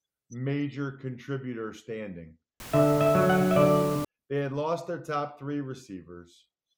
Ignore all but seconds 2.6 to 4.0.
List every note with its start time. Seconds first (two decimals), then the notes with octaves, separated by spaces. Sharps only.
2.73 D3 E5
3.01 E5
3.15 F#3
3.30 F#5
3.51 E5
3.56 D3 D5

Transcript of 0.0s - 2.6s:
major contributor standing.